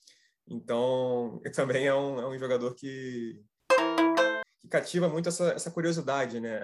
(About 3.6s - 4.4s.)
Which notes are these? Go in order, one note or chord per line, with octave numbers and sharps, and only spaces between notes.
C5
E3 A#4
E4
A3 C5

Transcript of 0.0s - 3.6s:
Então, também é um, é um jogador que,